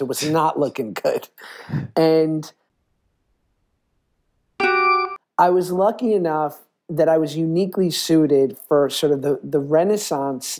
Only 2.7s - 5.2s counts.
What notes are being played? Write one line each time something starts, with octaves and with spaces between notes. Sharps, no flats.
F#4 G4 D6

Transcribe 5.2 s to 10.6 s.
i was lucky enough that i was uniquely suited for sort of the, the renaissance